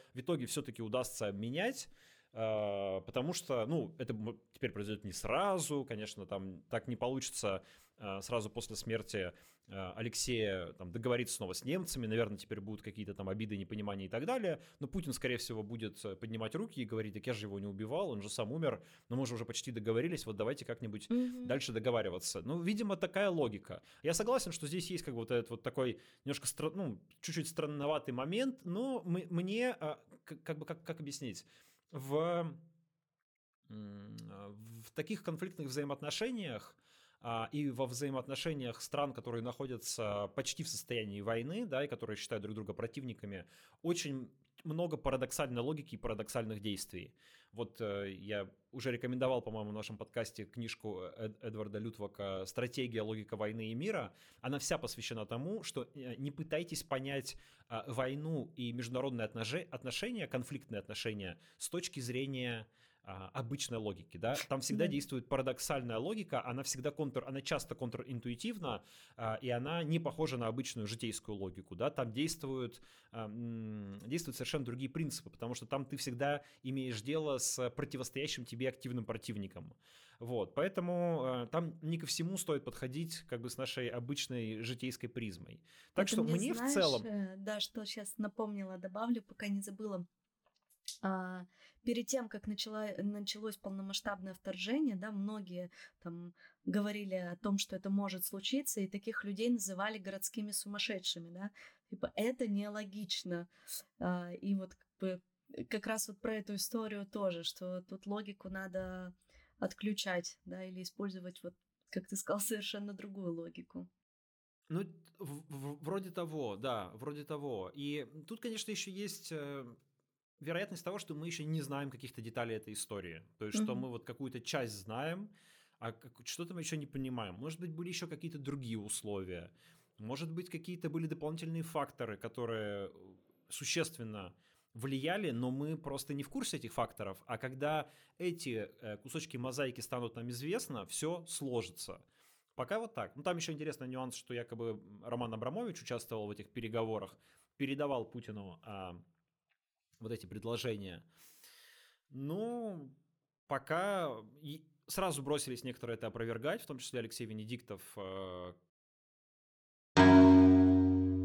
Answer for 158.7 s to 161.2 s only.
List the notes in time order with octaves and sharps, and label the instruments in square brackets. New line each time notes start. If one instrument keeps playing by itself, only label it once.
[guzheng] F#2 E4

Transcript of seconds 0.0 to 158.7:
в итоге все-таки удастся обменять а, потому что, ну, это теперь произойдет не сразу, конечно, там так не получится сразу после смерти а, Алексея там, договориться снова с немцами, наверное, теперь будут какие-то там обиды, непонимания и так далее, но Путин, скорее всего, будет поднимать руки и говорить, так я же его не убивал, он же сам умер, но мы же уже почти договорились, вот давайте как-нибудь mm-hmm. дальше договариваться. Ну, видимо, такая логика. Я согласен, что здесь есть как бы вот этот вот такой немножко, стра- ну, чуть-чуть странноватый момент, но мне, как бы, как, как объяснить, в, в таких конфликтных взаимоотношениях а, и во взаимоотношениях стран, которые находятся почти в состоянии войны, да, и которые считают друг друга противниками, очень много парадоксальной логики и парадоксальных действий. Вот э, я уже рекомендовал, по-моему, в нашем подкасте книжку Эд Эдварда Лютвака «Стратегия, логика войны и мира». Она вся посвящена тому, что э, не пытайтесь понять э, войну и международные отношения, конфликтные отношения с точки зрения а, обычной логики, да, там всегда действует парадоксальная логика, она всегда контр, она часто контринтуитивна, а, и она не похожа на обычную житейскую логику, да, там действуют, а, действуют совершенно другие принципы, потому что там ты всегда имеешь дело с противостоящим тебе активным противником, вот, поэтому там не ко всему стоит подходить как бы с нашей обычной житейской призмой. Так Это что мне, знаешь, в целом... Э, да, что сейчас напомнила, добавлю, пока не забыла перед тем, как начала, началось полномасштабное вторжение, да, многие там говорили о том, что это может случиться, и таких людей называли городскими сумасшедшими, да, типа это нелогично. А, и вот как бы как раз вот про эту историю тоже, что тут логику надо отключать, да, или использовать вот, как ты сказал, совершенно другую логику. Ну, в, в, вроде того, да, вроде того. И тут, конечно, еще есть э, вероятность того, что мы еще не знаем каких-то деталей этой истории. То есть, mm-hmm. что мы вот какую-то часть знаем, а что-то мы еще не понимаем. Может быть, были еще какие-то другие условия. Может быть, какие-то были дополнительные факторы, которые существенно влияли, но мы просто не в курсе этих факторов. А когда эти э, кусочки мозаики станут нам известно, все сложится. Пока вот так. Ну, там еще интересный нюанс, что якобы Роман Абрамович участвовал в этих переговорах, передавал Путину а, вот эти предложения. Ну, пока и сразу бросились некоторые это опровергать, в том числе Алексей Венедиктов э,